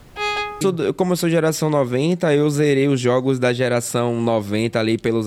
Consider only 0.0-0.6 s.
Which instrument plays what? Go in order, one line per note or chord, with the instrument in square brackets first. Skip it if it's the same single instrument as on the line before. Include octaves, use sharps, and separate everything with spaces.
[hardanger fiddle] G#4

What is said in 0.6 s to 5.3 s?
sou, como eu sou geração 90, eu zerei os jogos da geração 90 ali pelos